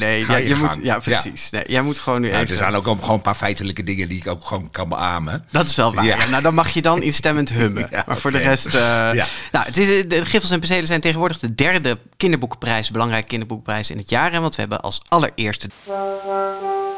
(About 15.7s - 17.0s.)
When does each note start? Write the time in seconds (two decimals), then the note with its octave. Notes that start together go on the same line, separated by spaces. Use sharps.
15.88 G3
16.26 G3
16.60 G4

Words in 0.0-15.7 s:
nee, ja, je je moet, ja precies. Nee, jij moet gewoon nu Nou, even... er zijn ook gewoon een paar feitelijke dingen die ik ook gewoon kan beamen. Dat is wel waar. Ja. Nou, dan mag je dan instemmend hummen. Maar voor de rest... Ja. nou, het is, de Griffels en Penselen zijn tegenwoordig de derde kinderboekenprijs, belangrijke kinderboekenprijs in het jaar. Hè, want we hebben als allereerste